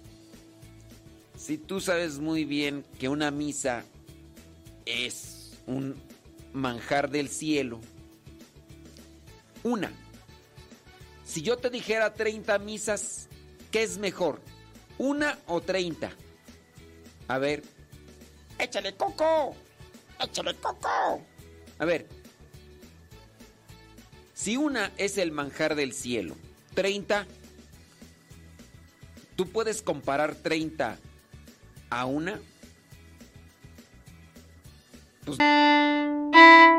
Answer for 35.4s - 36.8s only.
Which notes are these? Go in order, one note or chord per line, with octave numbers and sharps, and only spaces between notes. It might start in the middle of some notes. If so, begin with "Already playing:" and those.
Already playing: D4
E4